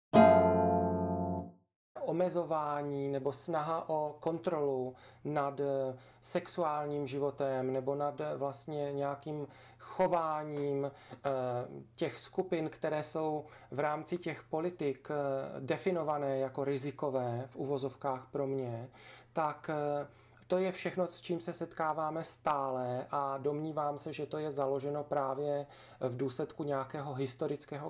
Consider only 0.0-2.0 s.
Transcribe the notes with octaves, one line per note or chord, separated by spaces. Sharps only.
F#2 F3 A3 G#4 F5